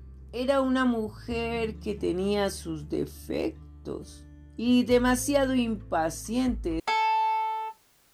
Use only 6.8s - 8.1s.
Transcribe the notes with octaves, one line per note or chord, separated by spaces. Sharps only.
A4 G#5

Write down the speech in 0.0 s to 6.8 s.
era una mujer que tenía sus defectos y demasiado impaciente.